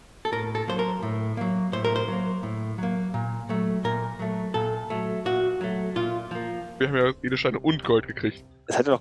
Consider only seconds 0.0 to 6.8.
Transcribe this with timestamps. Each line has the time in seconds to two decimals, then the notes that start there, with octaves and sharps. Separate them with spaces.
0.25 A4
0.32 A2 A#4
0.55 A4
0.68 F#3 A#3 C5
0.79 A#4
1.03 A2
1.37 F#3 A#3
1.72 A2 C5
1.85 A#4
1.96 C5
2.08 F#3 A#3
2.43 A2
2.78 F#3 A#3
3.14 A#2
3.49 F#3 A3
3.84 A#2 A#4
4.19 F#3 A3
4.54 A#2 A4
4.90 F#3 A3
5.25 A#2 F#4
5.61 F#3 A3
5.96 A#2 F4
6.31 F3 A#3